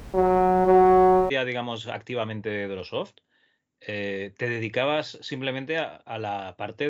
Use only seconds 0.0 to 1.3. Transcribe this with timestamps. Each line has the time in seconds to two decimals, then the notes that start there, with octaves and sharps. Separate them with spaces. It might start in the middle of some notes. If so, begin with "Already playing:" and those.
0.14 F#3
0.66 F#3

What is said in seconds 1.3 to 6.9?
ya, digamos, activamente de Drosoft, eh, te dedicabas simplemente a, la parte